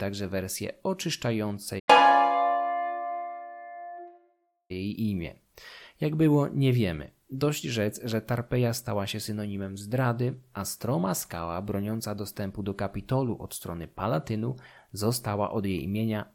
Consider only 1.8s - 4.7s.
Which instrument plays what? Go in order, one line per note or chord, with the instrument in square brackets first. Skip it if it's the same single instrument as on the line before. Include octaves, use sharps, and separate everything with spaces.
[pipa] C#4 B4 G#5 [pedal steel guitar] F4 D5